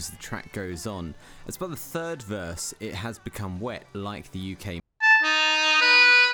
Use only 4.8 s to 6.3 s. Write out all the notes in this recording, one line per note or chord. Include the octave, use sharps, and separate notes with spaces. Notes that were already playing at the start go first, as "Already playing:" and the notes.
A5
D#4
B4